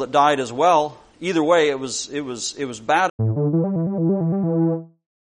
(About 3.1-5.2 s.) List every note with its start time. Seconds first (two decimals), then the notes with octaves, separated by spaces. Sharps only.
3.19 A2
3.36 D3
3.53 E3
3.64 G3
3.76 E3
3.87 G3
3.98 E3
4.09 G3
4.21 E3
4.32 G3
4.43 E3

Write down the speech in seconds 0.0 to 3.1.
that died as well. Either way, it was it was it was bad